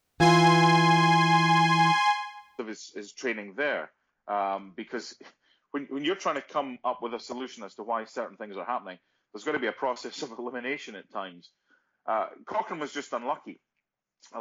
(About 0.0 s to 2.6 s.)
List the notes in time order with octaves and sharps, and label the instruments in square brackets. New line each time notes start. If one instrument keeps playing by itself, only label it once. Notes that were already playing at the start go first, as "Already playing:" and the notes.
[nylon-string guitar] E3 F4 [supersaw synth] G#5 C6